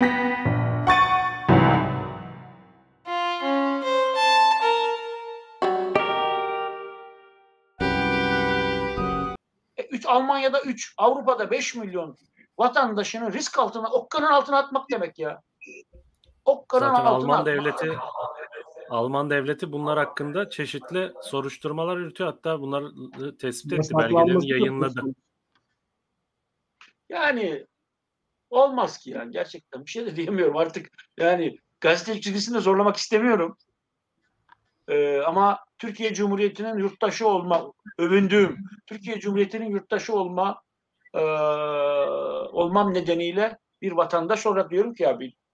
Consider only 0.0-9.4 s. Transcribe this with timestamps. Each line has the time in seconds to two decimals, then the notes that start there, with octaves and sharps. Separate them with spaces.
0.01 B3 G5 A#6 B6
0.45 A#1
0.87 F#5 C#6 A6 D#7
1.49 C2 G#2 E3 F#3
3.06 F4
3.42 C#4
3.83 C5
4.15 A5
4.61 A#4
5.62 F#3 G3 F#4
5.96 G4 A#4 D#5
7.81 C2 F#2 G4 B4 F#5
8.98 F#1 F#2 F#5 D#6